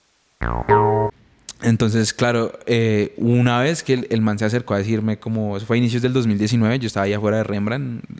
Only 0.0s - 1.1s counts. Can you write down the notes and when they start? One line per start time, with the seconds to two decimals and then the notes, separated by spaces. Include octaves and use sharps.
0.41 A#1
0.69 A2 G#4 A#5